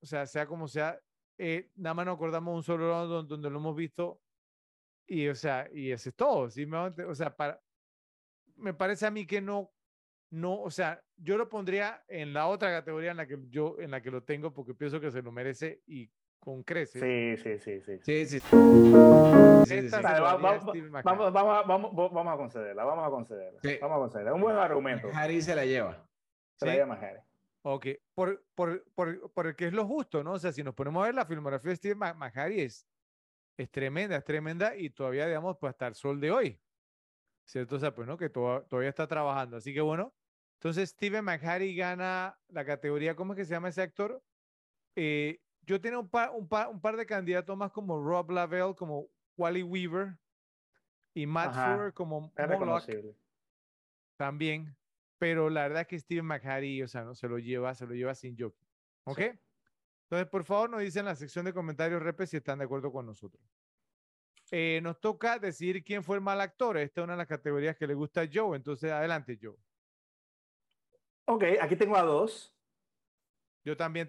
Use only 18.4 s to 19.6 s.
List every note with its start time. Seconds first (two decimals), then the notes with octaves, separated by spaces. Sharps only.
18.52 A#3 C#4
18.72 A#2
18.93 A#3 D#4
19.12 D#3
19.33 G#3 C#4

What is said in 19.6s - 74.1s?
sí. sí, sí. va- va-. Vamos, vamos, a- vamos, vamos a concederla, vamos a concederla. Sí. Vamos a concederla. Un buen argumento. Harry se la lleva. Se la Sí. llama Harry. Ok, por, por, por, por el que es lo justo, ¿no? O sea, si nos ponemos a ver la filmografía de Steve McHattie es, es tremenda, es tremenda y todavía, digamos, pues hasta el sol de hoy, ¿cierto? O sea, pues, ¿no? Que to- todavía está trabajando. Así que bueno, entonces Steven McHattie gana la categoría, ¿cómo es que se llama ese actor? Eh, yo tenía un par, un, par, un par de candidatos más como Rob Lavelle, como Wally Weaver y Matt Frewer como Moloch también, pero la verdad es que Steven McHattie, o sea, no se lo lleva, se lo lleva sin jockey. ¿Ok? Sí. Entonces, por favor, nos dicen en la sección de comentarios, Repe, si están de acuerdo con nosotros. Eh, nos toca decidir quién fue el mal actor. Esta es una de las categorías que le gusta a Joe. Entonces, adelante, Joe. Ok, aquí tengo a dos. Yo también